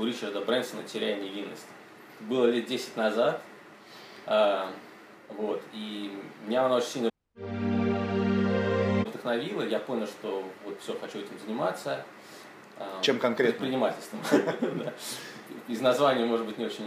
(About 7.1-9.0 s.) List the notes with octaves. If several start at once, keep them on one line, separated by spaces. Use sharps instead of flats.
G2 G3 A#3 G4
A#4
C5
C6